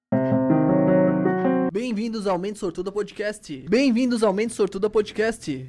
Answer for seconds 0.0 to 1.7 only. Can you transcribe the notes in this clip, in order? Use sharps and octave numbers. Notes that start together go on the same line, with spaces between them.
C3
C3
D#3
F#3
F#3
F#3
F#4
C4